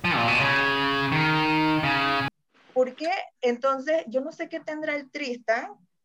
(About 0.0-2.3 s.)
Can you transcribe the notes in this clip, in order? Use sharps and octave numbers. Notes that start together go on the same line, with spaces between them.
F3
A#2
B2
C#3
D#3
C#3